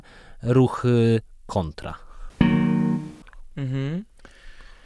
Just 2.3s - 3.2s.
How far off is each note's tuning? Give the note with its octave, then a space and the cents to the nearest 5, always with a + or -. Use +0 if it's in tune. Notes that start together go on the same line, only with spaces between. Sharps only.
D#3 -25 F#3 -10 A#3 +0